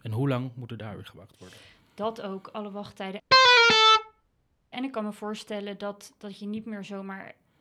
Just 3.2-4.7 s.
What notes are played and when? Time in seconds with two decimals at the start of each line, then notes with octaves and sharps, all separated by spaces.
3.32 C5
3.45 B4
3.57 A#4
3.70 A4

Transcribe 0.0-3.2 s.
En hoe lang moet er daar weer gewacht worden? Dat ook, alle wachttijden.